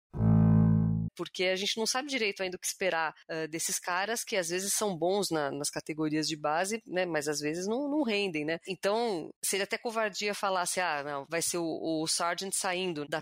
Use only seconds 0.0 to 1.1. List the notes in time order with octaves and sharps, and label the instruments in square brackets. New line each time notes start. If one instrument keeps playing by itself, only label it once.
[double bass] A1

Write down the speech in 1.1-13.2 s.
Porque a gente não sabe direito ainda o que esperar uh, desses caras que às vezes são bons na, nas categorias de base, né? Mas às vezes não, não rendem, né? Então, seria até covardia falar assim, ah, não, vai ser o, o Sargent saindo da